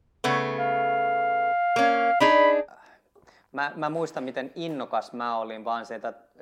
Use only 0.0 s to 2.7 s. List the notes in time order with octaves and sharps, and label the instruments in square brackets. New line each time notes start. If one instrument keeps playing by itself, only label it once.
[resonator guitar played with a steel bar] C#3 A3 B3
[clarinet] F5
[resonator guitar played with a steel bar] A#3 C#4
[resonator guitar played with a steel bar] D4 D#4 G#4 [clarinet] B5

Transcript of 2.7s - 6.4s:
mä, mä muistan miten innokas mä olin vaan sen,